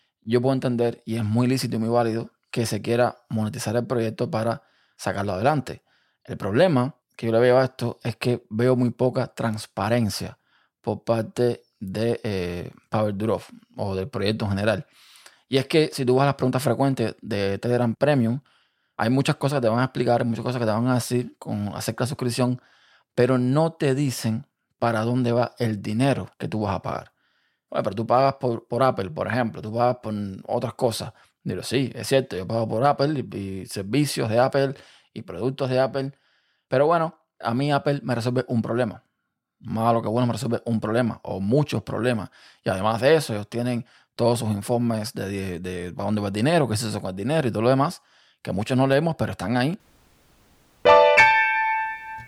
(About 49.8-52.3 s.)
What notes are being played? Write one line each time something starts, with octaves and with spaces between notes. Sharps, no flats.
B4 D5 E5 A5 D6
A5 G6 A6 C#7 D7 E7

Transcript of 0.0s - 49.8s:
yo puedo entender, y es muy lícito y muy válido, que se quiera monetizar el proyecto para sacarlo adelante. El problema que yo le veo a esto es que veo muy poca transparencia por parte de eh, Durov o del proyecto en general. Y es que si tú vas a las preguntas frecuentes de Telegram Premium, hay muchas cosas que te van a explicar, muchas cosas que te van a decir con acerca de la suscripción, pero no te dicen para dónde va el dinero que tú vas a pagar. Bueno, pero tú pagas por, por Apple, por ejemplo, tú pagas por otras cosas. Digo, sí, es cierto, yo pago por Apple y servicios de Apple y productos de Apple. Pero bueno, a mí Apple me resuelve un problema malo que bueno me resuelve un problema o muchos problemas. Y además de eso, ellos tienen todos sus informes de, de, para dónde va el dinero, qué se hace con el dinero y todo lo demás, que muchos no leemos, pero están ahí.